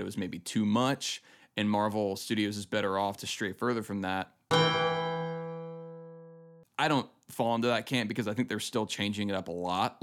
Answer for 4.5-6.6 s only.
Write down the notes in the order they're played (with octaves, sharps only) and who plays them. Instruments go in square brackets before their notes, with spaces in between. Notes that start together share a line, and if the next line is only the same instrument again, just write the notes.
[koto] E3 G5